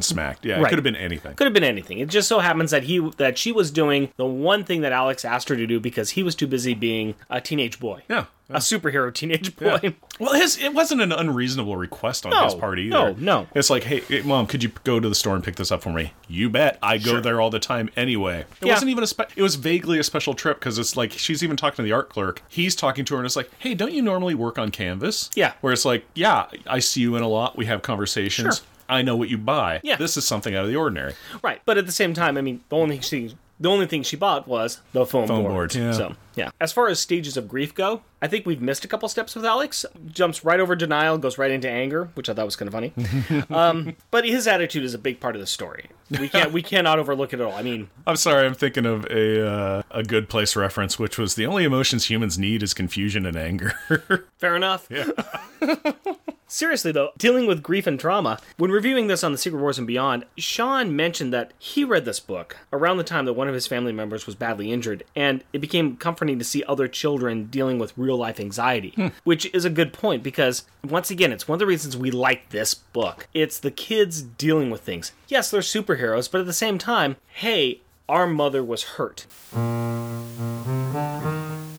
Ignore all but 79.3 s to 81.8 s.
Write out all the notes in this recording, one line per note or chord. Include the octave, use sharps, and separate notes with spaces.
A#2
A#2
C3
D3
D#3